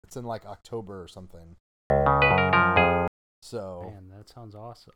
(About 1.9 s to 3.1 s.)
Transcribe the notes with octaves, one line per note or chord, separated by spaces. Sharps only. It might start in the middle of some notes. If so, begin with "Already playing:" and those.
Already playing: C#2
C#3
B4
F#2
A#4
F3 A#4
F2 G#4